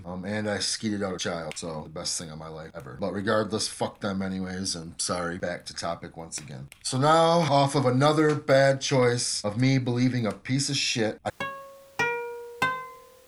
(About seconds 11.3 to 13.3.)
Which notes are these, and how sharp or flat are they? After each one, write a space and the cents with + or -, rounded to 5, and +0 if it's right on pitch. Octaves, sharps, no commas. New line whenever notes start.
C#5 -15
A#4 +35
C5 -25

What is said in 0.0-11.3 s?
Um, and I skeeted out a child, so the best thing of my life ever. But regardless, fuck them anyways, and sorry, back to topic once again. So now, off of another bad choice of me believing a piece of shit, I